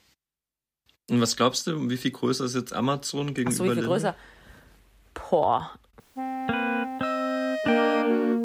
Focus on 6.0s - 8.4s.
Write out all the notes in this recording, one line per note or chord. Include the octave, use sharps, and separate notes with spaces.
C4
A#3 B4
C4 D#5 E6
A#3 D4 G5
F#4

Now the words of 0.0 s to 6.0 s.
Und was glaubst du, wie viel größer ist jetzt Amazon gegenüber Ach so, wie viel größer? Boah,